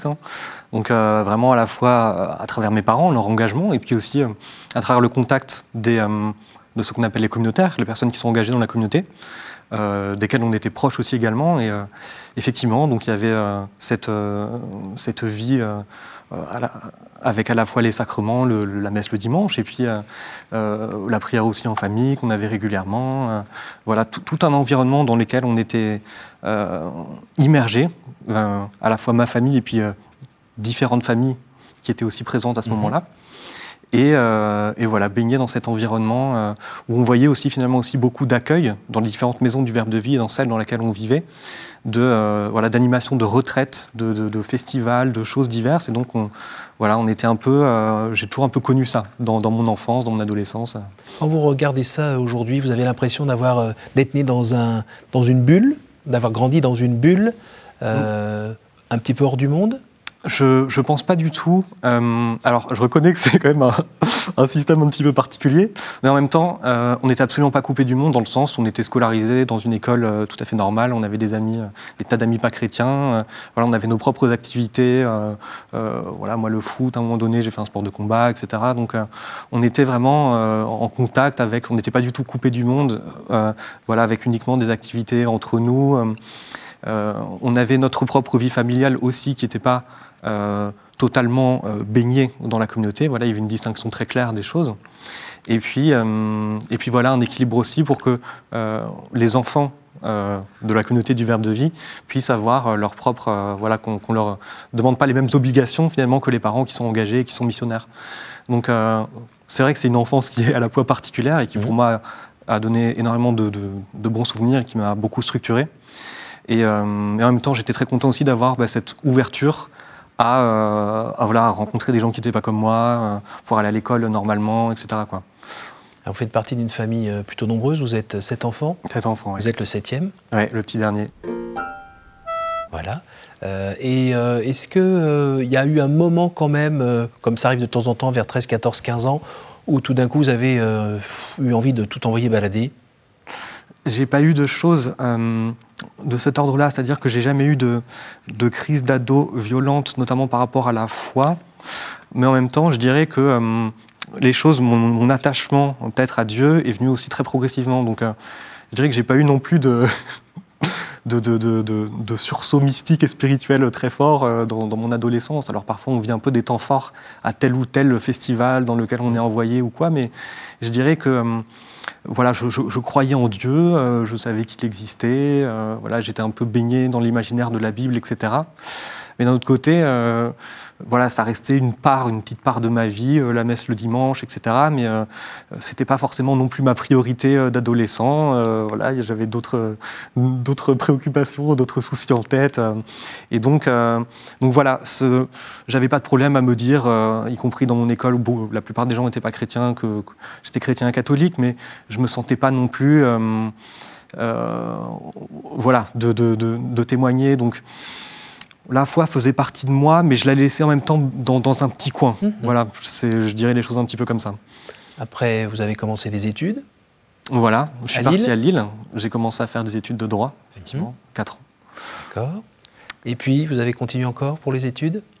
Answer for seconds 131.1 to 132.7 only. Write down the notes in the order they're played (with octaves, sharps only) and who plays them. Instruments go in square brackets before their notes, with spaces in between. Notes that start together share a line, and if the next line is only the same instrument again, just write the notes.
[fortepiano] F3 A#3
G5 E6 F6
[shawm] E5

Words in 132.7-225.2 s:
Voilà. et est-ce qu'il y a eu un moment quand même, comme ça arrive de temps en temps, vers 13, 14, 15 ans, où tout d'un coup vous avez eu envie de tout envoyer balader? J'ai pas eu de choses de cet ordre-là, c'est-à-dire que j'ai jamais eu de, de crise d'ado violente, notamment par rapport à la foi. Mais en même temps, je dirais que euh, les choses, mon, attachement peut-être à Dieu est venu aussi très progressivement. Donc, euh, je dirais que j'ai pas eu non plus de, de, de, sursaut mystique et spirituel très fort euh, dans, mon adolescence. Alors parfois, on vit un peu des temps forts à tel ou tel festival dans lequel on est envoyé ou quoi, mais je dirais que voilà, je, croyais en Dieu, je savais qu'il existait, voilà, j'étais un peu baigné dans l'imaginaire de la Bible, etc. Mais d'un autre côté, voilà, ça restait une part, une petite part de ma vie, euh, la messe le dimanche, etc. Mais euh, c'était pas forcément non plus ma priorité euh, d'adolescent. voilà, j'avais d'autres, d'autres préoccupations, d'autres soucis en tête. et donc, donc voilà, j'avais pas de problème à me dire, y compris dans mon école où la plupart des gens n'étaient pas chrétiens, que, j'étais chrétien catholique, mais je me sentais pas non plus, voilà, de, de, de, de témoigner. Donc la foi faisait partie de moi, mais je la laissais en même temps dans, un petit coin. Mhm. Voilà, je dirais les choses un petit peu comme ça. Après, vous avez commencé des études Voilà, je suis parti à Lille. J'ai commencé à faire des études de droit, effectivement, 4 mhm. ans. D'accord. Et puis, vous avez continué encore pour les études